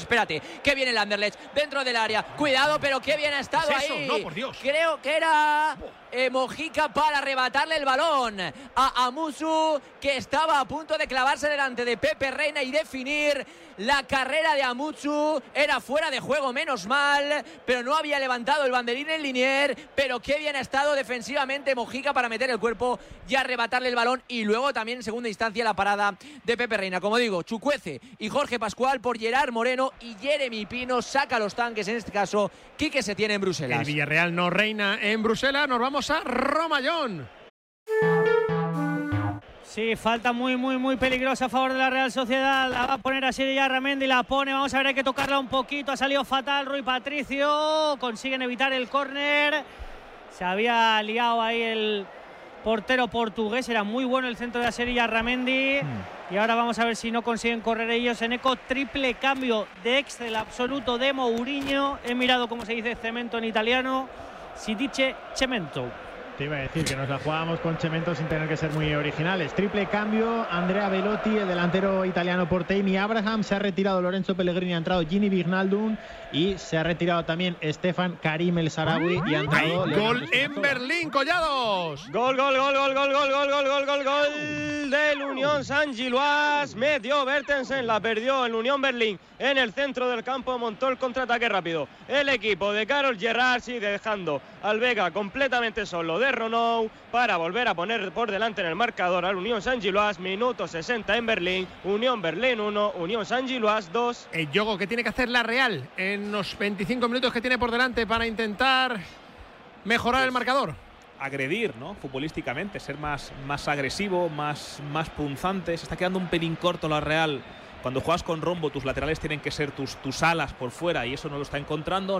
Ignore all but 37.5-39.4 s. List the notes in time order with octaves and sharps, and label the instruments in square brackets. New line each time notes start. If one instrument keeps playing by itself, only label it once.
[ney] A4
[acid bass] E3
A#4
E3
[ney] D4
[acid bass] G#2